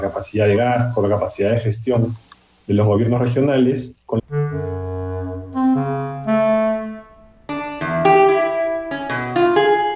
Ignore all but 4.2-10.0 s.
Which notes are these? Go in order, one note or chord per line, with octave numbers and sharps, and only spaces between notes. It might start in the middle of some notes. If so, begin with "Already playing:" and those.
D3
F#2
C4
C#3
A3
D4
E2
G4
E4
C#4
B2
F4
G#4